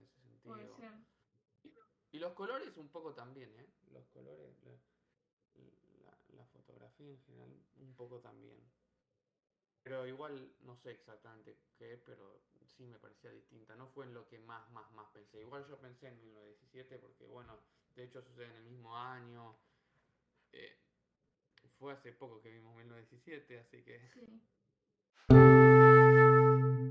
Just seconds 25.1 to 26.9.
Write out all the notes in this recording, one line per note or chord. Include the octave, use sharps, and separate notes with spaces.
C3 A4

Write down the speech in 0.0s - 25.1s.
ese sentido. Puede ser. Y los colores un poco también, ¿eh? Los colores, la, la fotografía en general un poco también. Pero igual no sé exactamente qué, pero sí me parecía distinta. No fue en lo que más, más, más pensé. Igual yo pensé en 1917 porque, bueno, de hecho sucede en el mismo año. Eh, fue hace poco que vimos 1917, así que sí.